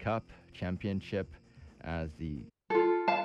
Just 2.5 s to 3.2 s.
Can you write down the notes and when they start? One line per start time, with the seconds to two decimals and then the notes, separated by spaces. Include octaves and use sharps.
2.70 F4 A4
3.08 F5 A5